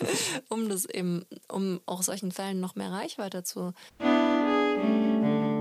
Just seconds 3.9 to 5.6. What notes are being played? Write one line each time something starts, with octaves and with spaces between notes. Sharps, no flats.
B3 D4 E4
G#4
G3 A3 C#4
D3